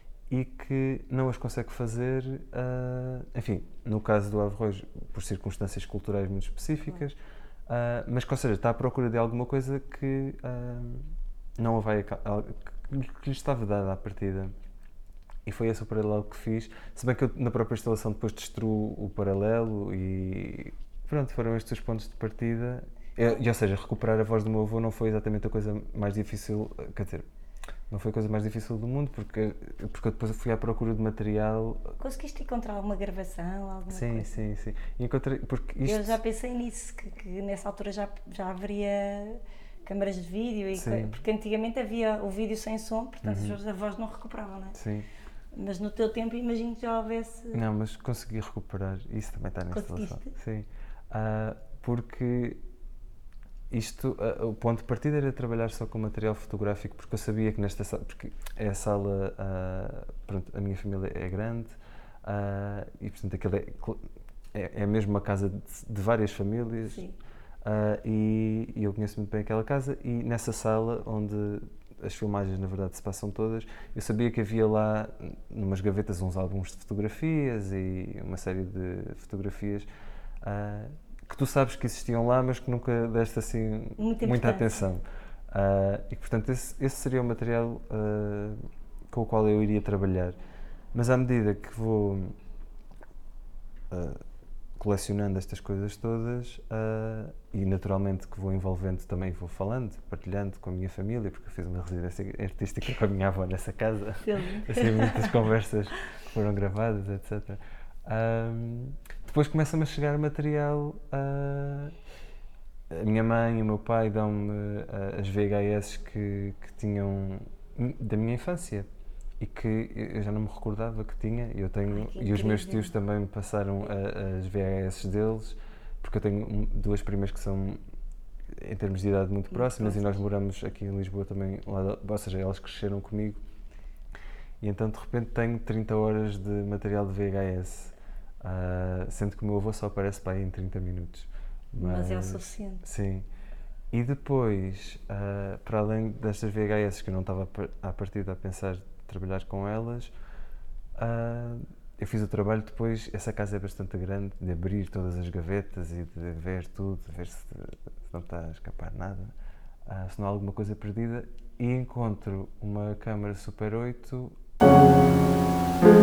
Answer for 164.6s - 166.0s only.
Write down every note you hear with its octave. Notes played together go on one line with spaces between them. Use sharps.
F2 C#3 F#3 C#4 F#5
F3 G#3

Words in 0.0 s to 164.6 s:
e que não as consegue fazer, ah, enfim, no caso do Averroes, por circunstâncias culturais muito específicas, ah, mas ou seja, está à procura de alguma coisa que ah, não vai, que lhe estava dada à partida. E foi esse o paralelo que fiz, se bem que eu na própria instalação depois destruo o paralelo e pronto, foram estes os pontos de partida. É, E, ou seja, recuperar a voz do meu avô não foi exatamente a coisa mais difícil, quer dizer, não foi a coisa mais difícil do mundo, porque, porque eu depois fui à procura de material. Conseguiste encontrar alguma gravação, alguma Sim, coisa? sim, sim. Encontrei, porque isto. Eu já pensei nisso, que, que nessa altura já, já haveria câmaras de vídeo, e porque antigamente havia o vídeo sem som, portanto Uhum. a voz não recuperava, não é? Sim. Mas no teu tempo imagino que já houvesse. Não, mas consegui recuperar. Isso também está na instalação. Sim. Ah, porque isto, ah, o ponto de partida era trabalhar só com material fotográfico, porque eu sabia que nesta sala, porque é a sala, ah, pronto, a minha família é grande e portanto aquilo é, é, é mesmo uma casa de, de várias famílias. Sim. E, e eu conheço muito bem aquela casa e nessa sala onde as filmagens na verdade se passam todas, eu sabia que havia lá numas gavetas uns álbuns de fotografias e uma série de fotografias ah, que tu sabes que existiam lá, mas que nunca deste assim Muita atenção. Ah, e portanto esse, esse seria o material ah, com o qual eu iria trabalhar. Mas à medida que vou ah, colecionando estas coisas todas e naturalmente que vou envolvendo também, vou falando, partilhando com a minha família, porque eu fiz uma residência artística com a minha avó nessa casa, Sim. assim muitas conversas foram gravadas, etc. Ahm, depois começa-me a chegar material. ah, a minha mãe e o meu pai dão-me ah, as VHS que, que tinham da minha infância e que eu já não me recordava que tinha. Eu tenho Ai, e os meus tios também me passaram a- as VHS deles, porque eu tenho duas primas que são em termos de idade muito próximas e nós moramos aqui em Lisboa também, lá, ou seja, elas cresceram comigo. E então de repente tenho 30 horas de material de VHS, ah, sendo que o meu avô só aparece para aí em 30 minutos. Mas é o suficiente. Sim. E depois, ah, para além destas VHS que eu não estava à partida a pensar trabalhar com elas, ah, eu fiz o trabalho depois. Essa casa é bastante grande, de abrir todas as gavetas e de ver tudo, de ver se, não está a escapar nada, ah, se não há alguma coisa perdida. E encontro uma câmara Super 8